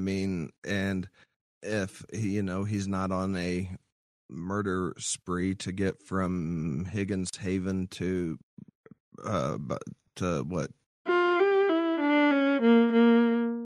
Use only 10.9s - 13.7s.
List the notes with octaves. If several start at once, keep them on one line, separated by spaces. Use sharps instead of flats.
F4
G4
E4
D4
C#4
A#3
A#3